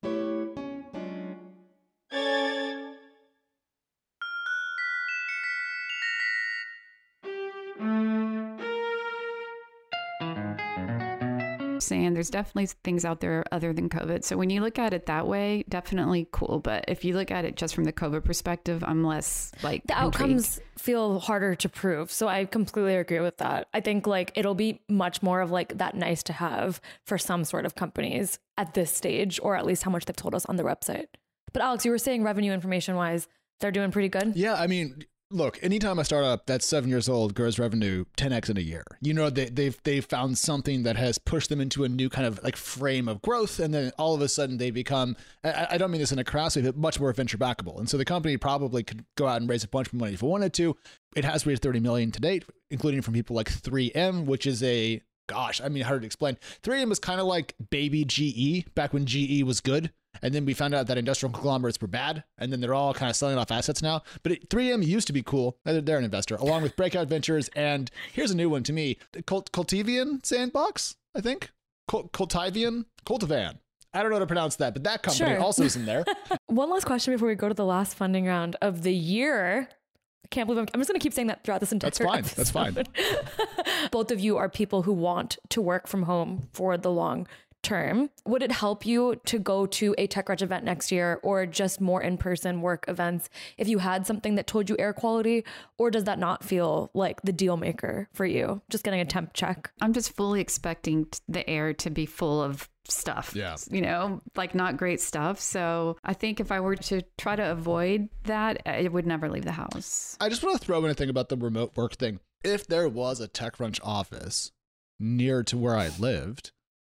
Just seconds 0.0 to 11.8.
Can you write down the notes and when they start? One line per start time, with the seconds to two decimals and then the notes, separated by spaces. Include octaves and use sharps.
0.03 A3 E4 G4 B4 C#5
0.57 C#4
0.93 F#3 G#3 C#4 D4 F4
2.13 C#4 A4 C#5 D5 G#6 A6
4.22 F6
4.46 F#6
4.78 B6
5.08 E7
5.29 C#7
5.44 B6
5.90 F7
6.02 A#6
6.20 B6
7.22 G4
7.79 A3
8.60 A#4
9.93 F5
10.21 E3
10.36 G#2
10.59 G#4
10.77 F#2
10.88 A#2
11.00 F#4
11.21 B2
11.40 E5
11.60 C#4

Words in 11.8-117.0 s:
saying there's definitely things out there other than covid. So when you look at it that way definitely cool. But if you look at it just from the covid perspective i'm less like the intrigued. outcomes feel harder to prove. So i completely agree with that. I think like it'll be much more of like that nice to have for some sort of companies at this stage or at least how much they've told us on their website. But alex you were saying revenue information wise they're doing pretty good. Yeah, I mean, look, anytime a startup that's seven years old grows revenue 10x in a year, you know they, they've they've found something that has pushed them into a new kind of like frame of growth, and then all of a sudden they become. I, I don't mean this in a crass way, but much more venture backable. And so the company probably could go out and raise a bunch more money if it wanted to. It has raised 30 million to date, including from people like 3M, which is a gosh, I mean, hard to explain. 3M was kind of like baby GE back when GE was good. And then we found out that industrial conglomerates were bad. And then they're all kind of selling off assets now. But it, 3M used to be cool. They're an investor, along with Breakout Ventures. And here's a new one to me Cult- Cultivian Sandbox, I think. Cult- Cultivian? Cultivan. I don't know how to pronounce that, but that company sure. also is in there. one last question before we go to the last funding round of the year. I can't believe I'm, I'm just going to keep saying that throughout this entire That's fine. Episode. That's fine. Both of you are people who want to work from home for the long term. Would it help you to go to a TechCrunch event next year or just more in person work events if you had something that told you air quality? Or does that not feel like the deal maker for you? Just getting a temp check. I'm just fully expecting the air to be full of stuff. Yeah. You know, like not great stuff. So I think if I were to try to avoid that, it would never leave the house. I just want to throw in a thing about the remote work thing. If there was a TechCrunch office near to where I lived,